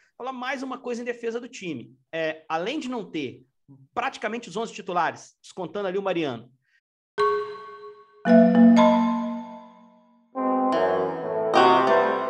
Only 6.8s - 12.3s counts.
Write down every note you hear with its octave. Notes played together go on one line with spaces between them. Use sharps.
G#4 C#6
F#3 A#3 B4 E5
A#3
D#5 A5 B5 C6
B2 G#3 C4
F#2 E3
A2
C3 F#4 G4 D#5
G3 A3 C4 B4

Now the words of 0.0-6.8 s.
falar mais uma coisa em defesa do time. É, além de não ter praticamente os 11 titulares, descontando ali o Mariano,